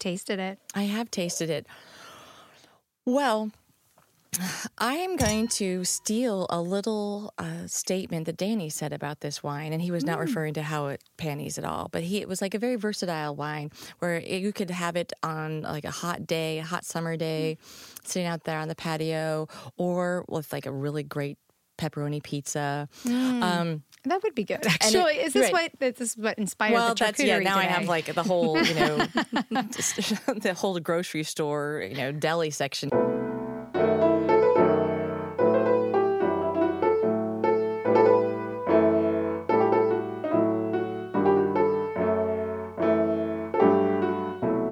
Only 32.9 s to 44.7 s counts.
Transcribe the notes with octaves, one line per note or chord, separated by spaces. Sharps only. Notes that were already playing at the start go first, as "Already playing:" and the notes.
C2 B2 A3 B4
F#2 D#3 A3 F#4
E4
A4
B4
F#2 D#3 F#3 A3 A4
A2 F#3 A3 B4
C5
B4
G4
F#2 E3 G3 F#4
E4
E4
F#4
A4
A2 F#3 A3
A4
A2 G3 B4
A4
B4
F#2 E3 A3
A2 G3 A4
G4
A4
F#4
D#4
A2 F#3 A3 E4
F#4
G2 D#3 G3 F#4
G4
F#4
A4
F#2 F#3 A3
F#2 E3 A3
A4
G2 F#3 A3 G4
F#4
C2 B2 F#3 A3 E4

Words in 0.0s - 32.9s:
tasted it. I have tasted it. Well, I am going to steal a little uh, statement that Danny said about this wine, and he was not referring to how it panties at all. But he it was like a very versatile wine where it, you could have it on like a hot day, a hot summer day, sitting out there on the patio, or with like a really great pepperoni pizza. Um, That would be good. Actually, is this right. what this is what inspired well, the that's yeah. charcuterie Now I have like the whole, you know, the whole grocery store, you know, deli section